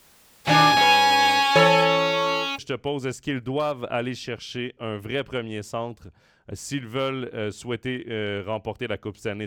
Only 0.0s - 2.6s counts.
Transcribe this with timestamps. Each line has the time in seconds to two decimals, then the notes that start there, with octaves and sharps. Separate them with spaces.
0.48 D#2 B2 D#3 D4 G#5
0.77 G2 C#4 B4
1.56 E3 A4 C#5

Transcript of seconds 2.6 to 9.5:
je te pose, est-ce qu'ils doivent aller chercher un vrai premier centre euh, s'ils veulent euh, souhaiter remporter la Coupe Stanley